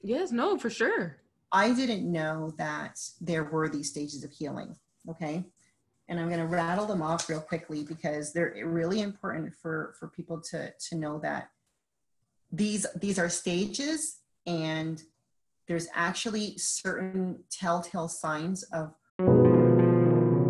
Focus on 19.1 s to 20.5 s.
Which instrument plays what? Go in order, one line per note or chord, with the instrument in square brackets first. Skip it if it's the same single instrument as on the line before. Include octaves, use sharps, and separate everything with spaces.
[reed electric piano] F#3
[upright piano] B2 G#3 B3 D#4 G#4 [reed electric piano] F3
[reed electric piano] F3
D#3
F3
D#3
C#3